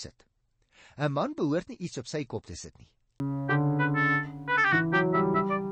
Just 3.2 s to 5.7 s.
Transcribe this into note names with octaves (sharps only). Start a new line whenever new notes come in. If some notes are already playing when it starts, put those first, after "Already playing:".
Already playing: C#3
D3 G4
B4
A4
B4
A4
G4
E3 F#4
F#3 G4
G3 E5
G3 E5
D5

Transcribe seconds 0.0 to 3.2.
sit. 'n Man behoort nie iets op sy kop te sit nie.